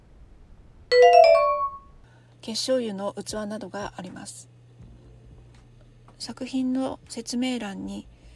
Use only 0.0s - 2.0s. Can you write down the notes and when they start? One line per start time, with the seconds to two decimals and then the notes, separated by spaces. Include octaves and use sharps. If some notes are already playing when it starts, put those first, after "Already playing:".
0.92 B4
1.02 F5
1.13 E5
1.24 D5
1.35 C#6